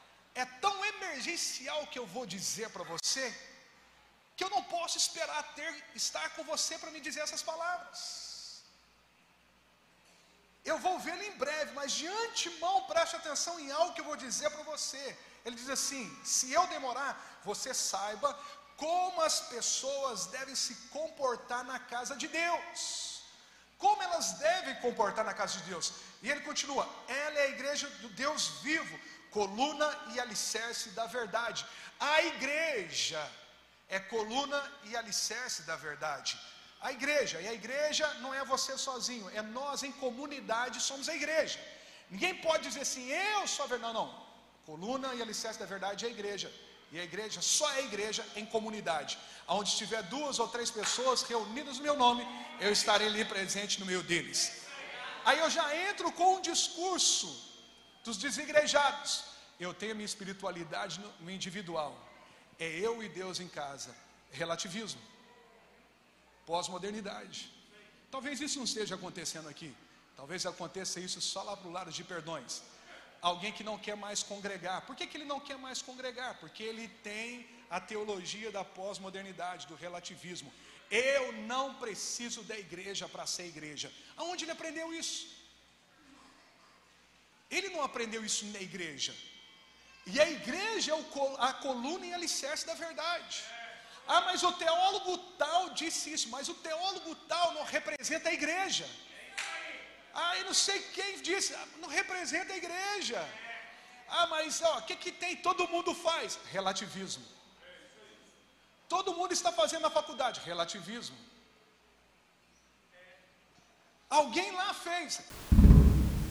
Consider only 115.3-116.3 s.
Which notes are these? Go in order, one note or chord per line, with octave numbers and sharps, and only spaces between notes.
C#4
G3
C#4
D#3
D#4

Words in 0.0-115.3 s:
é tão emergencial que eu vou dizer para você que eu não posso esperar ter estar com você para me dizer essas palavras. Eu vou vê-lo em breve, mas de antemão preste atenção em algo que eu vou dizer para você. Ele diz assim: se eu demorar, você saiba como as pessoas devem se comportar na casa de Deus. Como elas devem comportar na casa de Deus. E ele continua: ela é a igreja do Deus vivo, coluna e alicerce da verdade. A igreja é coluna e alicerce da verdade. A igreja, e a igreja não é você sozinho, é nós em comunidade somos a igreja. Ninguém pode dizer assim, eu sou a verdade. Não, não. Coluna e alicerce da verdade é a igreja. E a igreja só é igreja em comunidade. Onde estiver duas ou três pessoas reunidas no meu nome, eu estarei ali presente no meio deles. Aí eu já entro com um discurso dos desigrejados. Eu tenho a minha espiritualidade no individual é eu e Deus em casa. Relativismo. Pós-modernidade. Talvez isso não esteja acontecendo aqui. Talvez aconteça isso só lá para o lado de perdões. Alguém que não quer mais congregar. Por que, que ele não quer mais congregar? Porque ele tem a teologia da pós-modernidade, do relativismo. Eu não preciso da igreja para ser igreja. Aonde ele aprendeu isso? Ele não aprendeu isso na igreja. E a igreja é a coluna e alicerce da verdade. Ah, mas o teólogo tal disse isso, mas o teólogo tal não representa a igreja. Ah, eu não sei quem disse, ah, não representa a igreja. Ah, mas o que, que tem? Todo mundo faz. Relativismo. Todo mundo está fazendo na faculdade. Relativismo. Alguém lá fez.